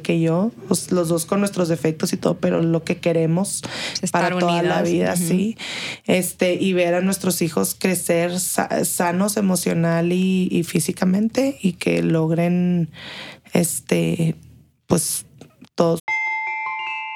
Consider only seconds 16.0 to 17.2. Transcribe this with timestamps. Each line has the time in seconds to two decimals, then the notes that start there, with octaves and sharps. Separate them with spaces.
16.08 A5 C7
16.27 A5
16.47 A5 D7
16.66 C6
16.79 F7
16.87 C6 E7